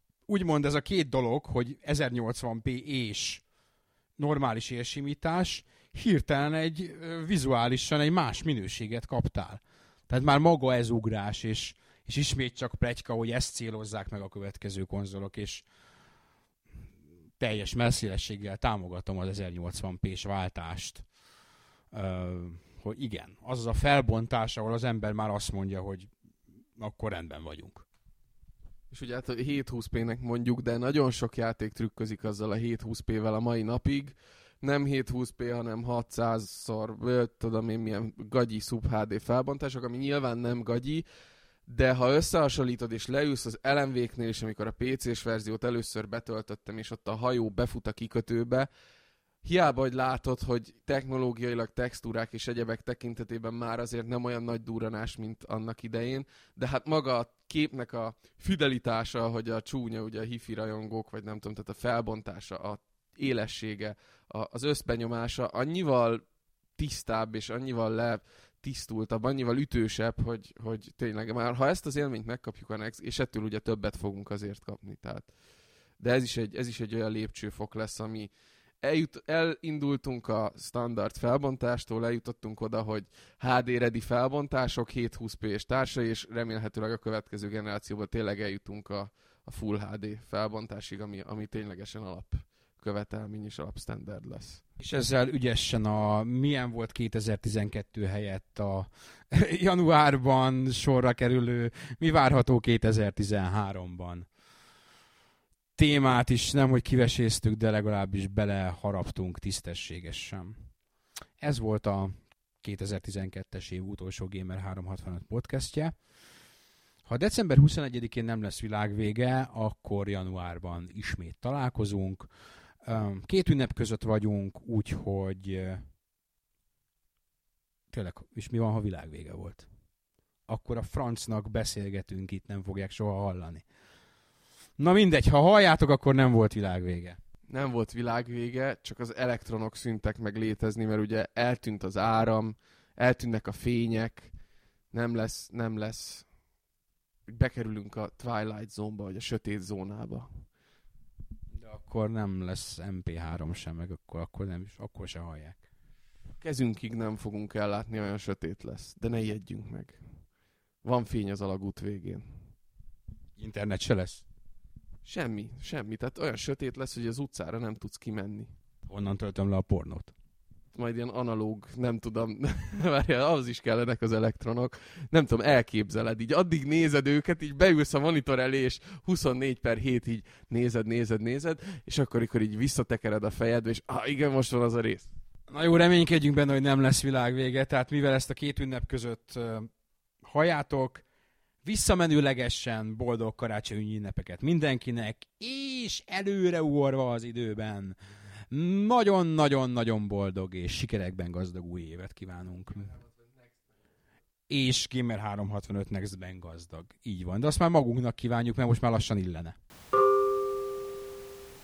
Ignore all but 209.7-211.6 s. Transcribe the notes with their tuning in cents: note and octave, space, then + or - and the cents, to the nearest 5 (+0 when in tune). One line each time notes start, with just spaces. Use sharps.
G4 +25 C5 -20 D6 +10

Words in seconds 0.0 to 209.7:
úgymond ez a két dolog, hogy 1080p és normális élsimítás, hirtelen egy vizuálisan egy más minőséget kaptál. Tehát már maga ez ugrás, és, és ismét csak plegyka, hogy ezt célozzák meg a következő konzolok, és teljes messzélességgel támogatom az 1080p-s váltást. Uh, hogy igen, az az a felbontás, ahol az ember már azt mondja, hogy akkor rendben vagyunk. És ugye hát 720p-nek mondjuk, de nagyon sok játék trükközik azzal a 720p-vel a mai napig. Nem 720p, hanem 600-szor, tudom én milyen gagyi sub HD felbontások, ami nyilván nem gagyi, de ha összehasonlítod és leülsz az LMV-knél is, amikor a PC-s verziót először betöltöttem, és ott a hajó befut a kikötőbe, hiába, hogy látod, hogy technológiailag textúrák és egyebek tekintetében már azért nem olyan nagy duranás, mint annak idején, de hát maga a képnek a fidelitása, hogy a csúnya, ugye a hifi rajongók, vagy nem tudom, tehát a felbontása, a élessége, a, az összbenyomása annyival tisztább és annyival le tisztultabb, annyival ütősebb, hogy, hogy tényleg már ha ezt az élményt megkapjuk és ettől ugye többet fogunk azért kapni, tehát. De ez is egy, ez is egy olyan lépcsőfok lesz, ami, eljut, elindultunk a standard felbontástól, eljutottunk oda, hogy HD ready felbontások, 720p és társai, és remélhetőleg a következő generációban tényleg eljutunk a, a Full HD felbontásig, ami, ami ténylegesen alap követelmény és alapstandard lesz. És ezzel ügyesen a milyen volt 2012 helyett a januárban sorra kerülő, mi várható 2013-ban témát is nem, hogy kiveséztük, de legalábbis beleharaptunk tisztességesen. Ez volt a 2012-es év utolsó Gamer 365 podcastje. Ha december 21-én nem lesz világvége, akkor januárban ismét találkozunk. Két ünnep között vagyunk, úgyhogy tényleg, és mi van, ha világvége volt? Akkor a francnak beszélgetünk itt, nem fogják soha hallani. Na mindegy, ha halljátok, akkor nem volt világvége. Nem volt világvége, csak az elektronok szüntek meg létezni, mert ugye eltűnt az áram, eltűnnek a fények, nem lesz, nem lesz, bekerülünk a Twilight Zone-ba, vagy a sötét zónába. De akkor nem lesz MP3 sem, meg akkor, akkor, nem, akkor se hallják. A kezünkig nem fogunk ellátni, olyan sötét lesz. De ne ijedjünk meg. Van fény az alagút végén. Internet se lesz. Semmi, semmi. Tehát olyan sötét lesz, hogy az utcára nem tudsz kimenni. Onnan töltöm le a pornót. Majd ilyen analóg, nem tudom, várjál, az is kellenek az elektronok. Nem tudom, elképzeled, így addig nézed őket, így beülsz a monitor elé, és 24 per 7 így nézed, nézed, nézed, és akkor, akkor így visszatekered a fejedbe, és ah, igen, most van az a rész. Na jó, reménykedjünk benne, hogy nem lesz világvége, tehát mivel ezt a két ünnep között uh, hajátok, visszamenőlegesen boldog karácsonyi ünnepeket mindenkinek, és előre ugorva az időben nagyon-nagyon-nagyon boldog és sikerekben gazdag új évet kívánunk. És Gamer 365 Nextben gazdag. Így van, de azt már magunknak kívánjuk, mert most már lassan illene.